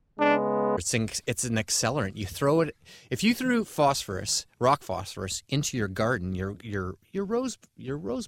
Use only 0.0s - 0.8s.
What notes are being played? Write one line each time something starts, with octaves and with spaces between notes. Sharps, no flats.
C#3 G#3 B3 D4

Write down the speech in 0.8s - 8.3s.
It's an, it's an accelerant. You throw it if you threw phosphorus, rock phosphorus, into your garden, your your your rose your rose